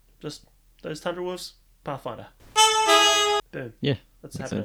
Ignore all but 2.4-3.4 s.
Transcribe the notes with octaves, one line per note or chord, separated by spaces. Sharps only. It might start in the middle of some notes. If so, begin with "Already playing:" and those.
A4
E4 G#4